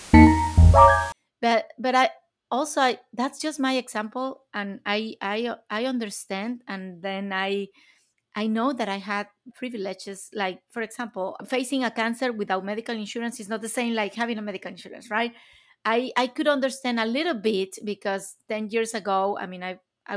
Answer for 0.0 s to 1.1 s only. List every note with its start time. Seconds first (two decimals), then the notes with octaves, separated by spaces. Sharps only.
0.13 E2 A#3 D#4 A5 B6 C#7
0.27 A#5
0.58 G#1 E2
0.74 C#5 E5 G#5 A#5 D6
0.88 G6 G#6